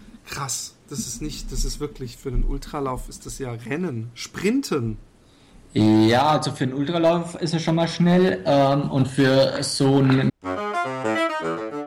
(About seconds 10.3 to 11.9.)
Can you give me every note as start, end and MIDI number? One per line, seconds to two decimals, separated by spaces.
10.43 10.52 42
10.57 10.71 56
10.72 10.81 65
10.84 11.02 48
11.03 11.14 45
11.16 11.24 64
11.28 11.40 63
11.41 11.54 40
11.56 11.66 45
11.71 11.81 50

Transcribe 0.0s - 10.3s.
krass. Das ist nicht, das ist wirklich für den Ultralauf ist das ja Rennen, Sprinten. Ja, also für einen Ultralauf ist es schon mal schnell ähm, und für so einen